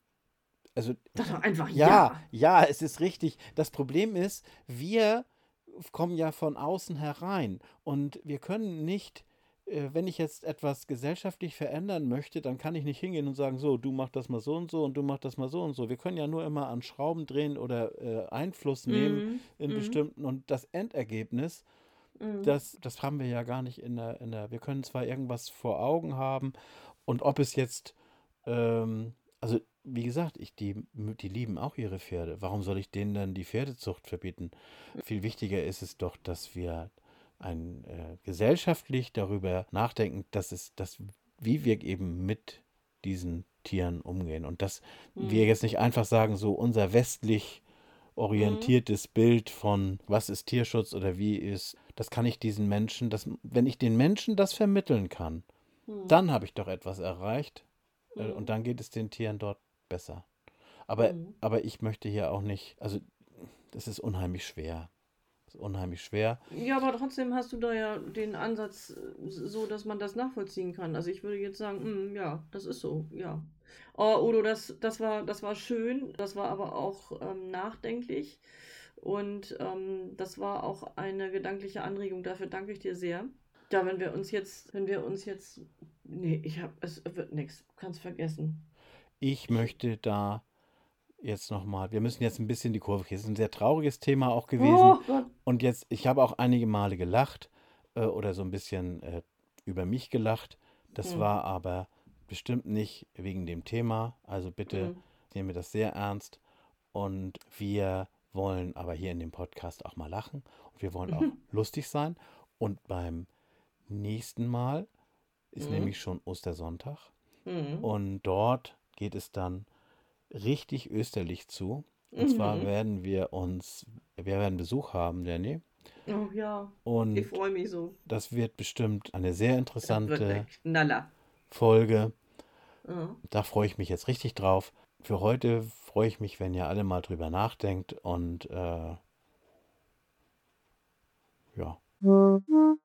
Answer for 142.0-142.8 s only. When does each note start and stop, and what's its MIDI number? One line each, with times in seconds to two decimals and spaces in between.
142.02 142.35 55
142.49 142.71 63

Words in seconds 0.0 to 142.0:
Also. Das doch einfach ja. Ja, ja, es ist richtig. Das Problem ist, wir kommen ja von außen herein und wir können nicht wenn ich jetzt etwas gesellschaftlich verändern möchte, dann kann ich nicht hingehen und sagen, so, du mach das mal so und so und du mach das mal so und so. Wir können ja nur immer an Schrauben drehen oder äh, Einfluss nehmen mhm. in mhm. bestimmten und das Endergebnis, mhm. das, das haben wir ja gar nicht in der, in der, wir können zwar irgendwas vor Augen haben und ob es jetzt ähm, also wie gesagt, ich, die, die lieben auch ihre Pferde. Warum soll ich denen dann die Pferdezucht verbieten? Viel wichtiger ist es doch, dass wir ein, äh, gesellschaftlich darüber nachdenken, dass es, dass, wie wir eben mit diesen Tieren umgehen. Und dass mhm. wir jetzt nicht einfach sagen, so unser westlich orientiertes mhm. Bild von was ist Tierschutz oder wie ist, das kann ich diesen Menschen, das, wenn ich den Menschen das vermitteln kann, mhm. dann habe ich doch etwas erreicht. Äh, und dann geht es den Tieren dort besser. Aber, mhm. aber ich möchte hier auch nicht, also das ist unheimlich schwer. Das ist unheimlich schwer. Ja, aber trotzdem hast du da ja den Ansatz äh, so, dass man das nachvollziehen kann. Also ich würde jetzt sagen, mh, mm, ja, das ist so, ja. Oh, Udo, das, das, war, das war schön, das war aber auch ähm, nachdenklich und ähm, das war auch eine gedankliche Anregung. Dafür danke ich dir sehr. Ja, wenn wir uns jetzt, wenn wir uns jetzt, nee, ich habe, es wird nichts, kannst vergessen. Ich möchte da jetzt nochmal, wir müssen jetzt ein bisschen die Kurve kriegen. Es ist ein sehr trauriges Thema auch gewesen. Oh und jetzt, ich habe auch einige Male gelacht äh, oder so ein bisschen äh, über mich gelacht. Das mhm. war aber bestimmt nicht wegen dem Thema. Also bitte mhm. nehmen wir das sehr ernst. Und wir wollen aber hier in dem Podcast auch mal lachen. Und wir wollen auch mhm. lustig sein. Und beim nächsten Mal ist mhm. nämlich schon Ostersonntag. Mhm. Und dort geht es dann richtig österlich zu. Und mhm. zwar werden wir uns, wir werden Besuch haben, Jenny. Oh ja. Und ich freue mich so. Das wird bestimmt eine sehr interessante Folge. Mhm. Da freue ich mich jetzt richtig drauf. Für heute freue ich mich, wenn ihr alle mal drüber nachdenkt und äh, ja,